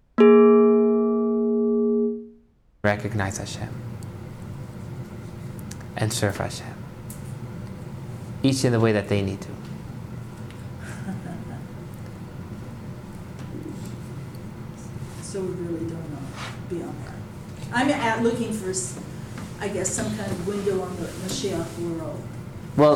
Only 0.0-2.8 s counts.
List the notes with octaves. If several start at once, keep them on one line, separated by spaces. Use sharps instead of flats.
A#3 G#4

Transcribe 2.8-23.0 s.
recognize Hashem and serve Hashem. Each in the way that they need to. So we really don't know beyond that. I'm at, looking for, I guess, some kind of window on the Mashiach world. Well,